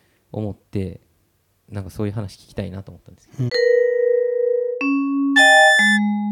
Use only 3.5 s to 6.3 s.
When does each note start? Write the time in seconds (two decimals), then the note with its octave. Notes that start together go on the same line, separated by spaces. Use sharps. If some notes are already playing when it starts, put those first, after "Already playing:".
3.51 A#4 B4
4.81 C#4
5.36 D#5 G5 G#5 A6
5.79 G#3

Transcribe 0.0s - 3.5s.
思ってなんかそういう話聞きたいなと思ったんですけど、うん。